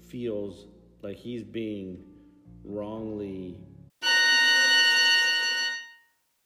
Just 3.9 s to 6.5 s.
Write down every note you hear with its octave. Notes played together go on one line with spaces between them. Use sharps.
A#5 F#6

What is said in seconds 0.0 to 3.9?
feels like he's being wrongly